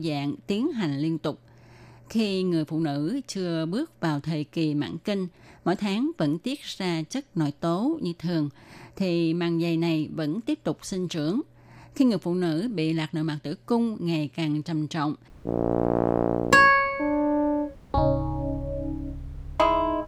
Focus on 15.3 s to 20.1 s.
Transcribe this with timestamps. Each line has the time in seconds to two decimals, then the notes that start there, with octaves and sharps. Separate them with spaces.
15.46 A#1
16.53 C#5
17.00 D4
17.94 D1 C#3 C#4 D#4
19.60 G#3 D#4 E4